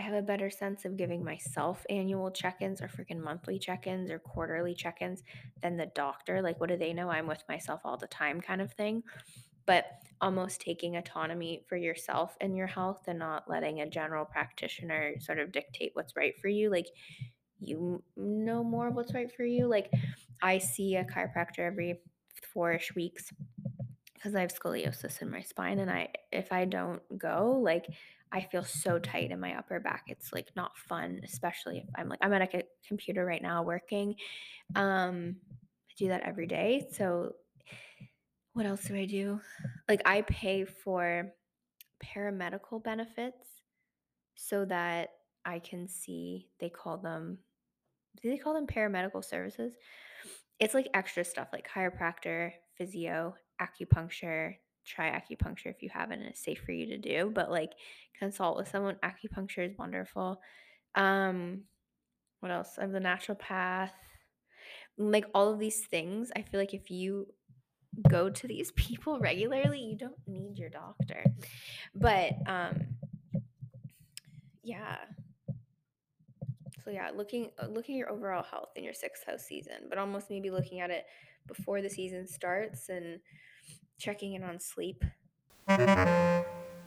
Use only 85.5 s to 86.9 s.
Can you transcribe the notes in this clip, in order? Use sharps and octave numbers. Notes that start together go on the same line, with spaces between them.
G3
B2
G3
F#2
F3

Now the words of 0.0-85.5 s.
have a better sense of giving mm-hmm. myself annual check-ins or freaking monthly check-ins or quarterly check-ins than the doctor. Like, what do they know? I'm with myself all the time kind of thing. But almost taking autonomy for yourself and your health and not letting a general practitioner sort of dictate what's right for you. Like, you know more of what's right for you. Like, I see a chiropractor every four-ish weeks because I have scoliosis in my spine and I if I don't go, like I feel so tight in my upper back. It's like not fun, especially if I'm like I'm at a computer right now working. Um I do that every day. So what else do I do? Like I pay for paramedical benefits so that I can see they call them do they call them paramedical services? It's like extra stuff like chiropractor, physio, acupuncture. Try acupuncture if you haven't, and it's safe for you to do, but like consult with someone. Acupuncture is wonderful. Um, what else? I the naturopath. Like all of these things, I feel like if you go to these people regularly, you don't need your doctor. But um yeah, So yeah, looking uh, looking at your overall health in your sixth house season, but almost maybe looking at it before the season starts and checking in on sleep.